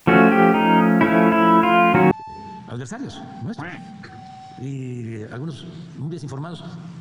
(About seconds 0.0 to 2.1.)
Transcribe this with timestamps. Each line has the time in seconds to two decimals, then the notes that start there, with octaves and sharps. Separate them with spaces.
0.07 F3 A3 C#4 F#4
0.32 G4
0.54 D#4
1.01 F3 A3 C#4 E4
1.32 E4
1.63 F4
1.94 D#3 F#3 A#3 C#4 F#4